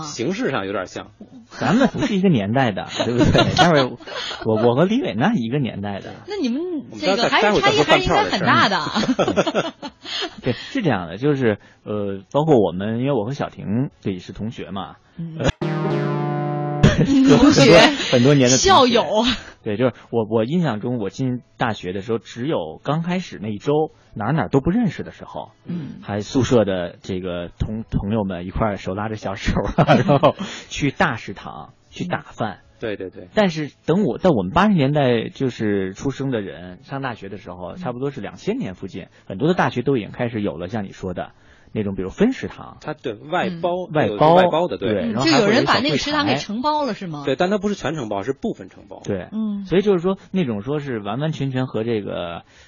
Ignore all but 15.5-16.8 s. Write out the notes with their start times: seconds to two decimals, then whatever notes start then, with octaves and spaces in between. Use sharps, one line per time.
15.61 D#3 F3 G3
15.85 G#3
15.90 D3 F3 G3